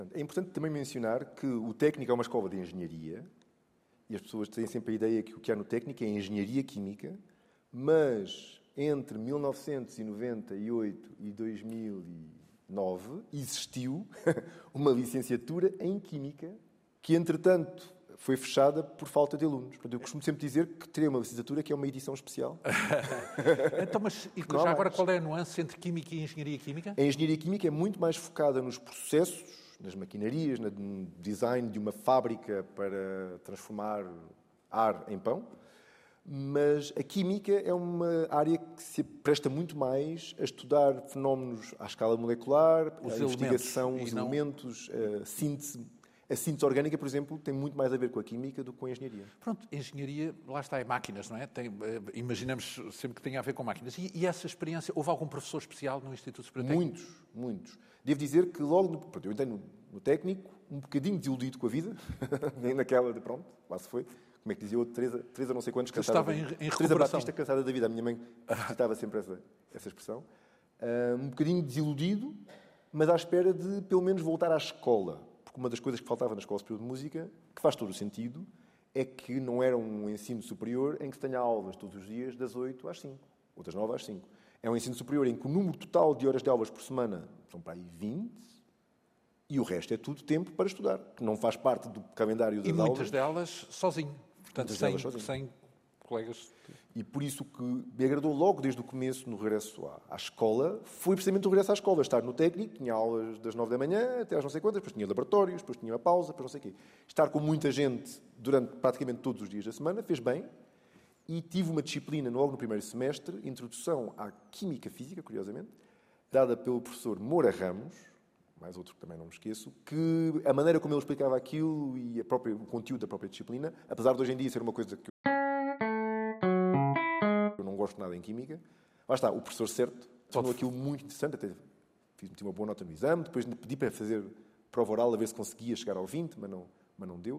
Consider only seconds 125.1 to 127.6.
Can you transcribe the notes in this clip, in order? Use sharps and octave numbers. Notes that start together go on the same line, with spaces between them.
C#4
A3
F#3
C#3
E4
G#3